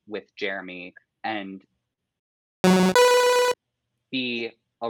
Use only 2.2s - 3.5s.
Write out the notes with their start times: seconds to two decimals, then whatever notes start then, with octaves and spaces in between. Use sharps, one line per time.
2.64 F#3
2.95 B4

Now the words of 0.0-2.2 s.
with Jeremy and